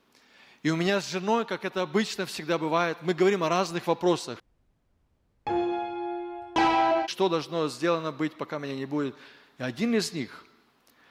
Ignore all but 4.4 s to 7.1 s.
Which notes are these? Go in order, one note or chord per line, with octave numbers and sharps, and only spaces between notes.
F4 G#5
E4 G5 B5